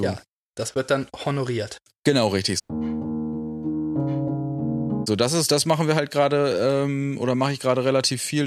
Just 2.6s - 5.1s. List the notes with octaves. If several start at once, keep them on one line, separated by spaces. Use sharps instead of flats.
D#2
D#2
D#3
D#3
C#3
C#3
D#2
G#3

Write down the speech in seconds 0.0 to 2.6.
Ja, das wird dann honoriert. Genau, richtig.